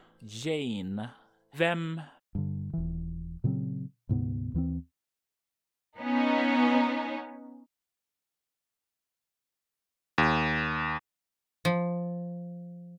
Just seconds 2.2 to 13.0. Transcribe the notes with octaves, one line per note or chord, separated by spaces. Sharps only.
G2 D3
D#1 E3
A#2 C#3 F#3 C4
D2 G#2 C3 B3
D#2 E3 B3 C4
B3 C#4 D#4
D#2
F3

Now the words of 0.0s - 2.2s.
Jane, vem